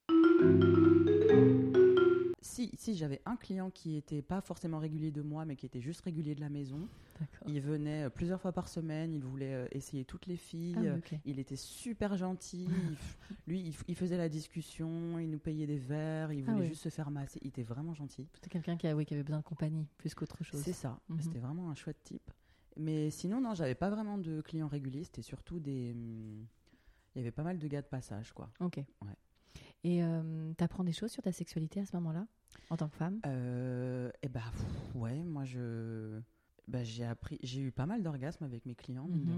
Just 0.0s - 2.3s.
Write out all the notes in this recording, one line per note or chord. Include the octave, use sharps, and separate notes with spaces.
E4
F4
G2 E3 G#3 C4 F#4
F4
E4
F4
G#4
A4
B2 G3 C4 G#4
F#4
F4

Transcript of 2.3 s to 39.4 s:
Si, si j'avais un client qui était pas forcément régulier de moi, mais qui était juste régulier de la maison. Il venait euh, plusieurs fois par semaine. Il voulait euh, essayer toutes les filles. Ah. Il était super gentil. Lui, il, faisait la discussion. Il nous payait des verres. Il Ah voulait oui. juste se faire masser. Il était vraiment gentil. C'était quelqu'un qui, a- oui, qui avait besoin de compagnie, plus qu'autre chose. C'est ça. Mhm. C'était vraiment un chouette type. Mais sinon, non, j'avais pas vraiment de clients réguliers. C'était surtout des. hum, Il y avait pas mal de gars de passage, quoi. Ok. Et tu apprends des choses sur ta sexualité à ce moment-là, en tant que femme? Euh, eh bah, pff, ouais, moi je. Bah, j'ai appris, j'ai eu pas mal d'orgasmes avec mes clients, mine de Mhm.